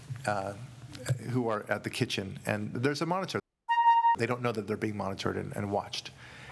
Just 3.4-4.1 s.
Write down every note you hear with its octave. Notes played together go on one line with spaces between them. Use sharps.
A#5
A#5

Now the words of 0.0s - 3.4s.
uh, who are at the kitchen, and there's a monitor.